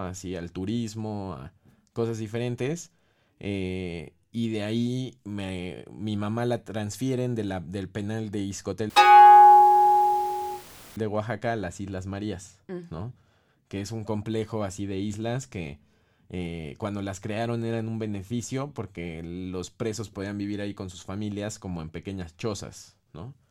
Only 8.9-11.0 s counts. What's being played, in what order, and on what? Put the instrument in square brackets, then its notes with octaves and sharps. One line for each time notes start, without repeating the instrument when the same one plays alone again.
[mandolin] F#4 G#4 G#5 D#6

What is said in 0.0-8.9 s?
Así al turismo, a cosas diferentes. Eh, y de ahí me, mi mamá la transfieren de la, del penal de Iscotel